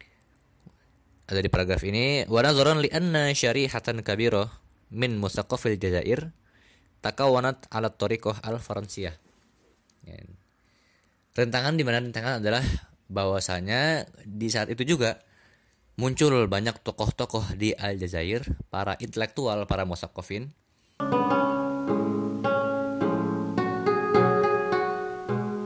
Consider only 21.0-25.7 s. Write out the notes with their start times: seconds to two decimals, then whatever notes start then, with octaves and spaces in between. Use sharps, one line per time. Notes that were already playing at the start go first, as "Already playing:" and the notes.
Already playing: C#3 G#3 D4
21.12 B3
21.30 C#4
21.87 A2 G#3
22.44 C#4
23.01 A2 F3 G#3
23.58 F#4
23.86 G#4
24.14 B2 F#3 G#4
24.43 G#4
24.72 F#4
25.29 B2 G#3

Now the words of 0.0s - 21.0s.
Ada di paragraf ini, wa nazaran li anna syarihatan kabira min musaqafil Jazair takawanat ala tariqah al-Faransiyah. Ya. Rentangan di mana rentangan adalah bahwasanya di saat itu juga muncul banyak tokoh-tokoh di Aljazair, para intelektual, para musaqafin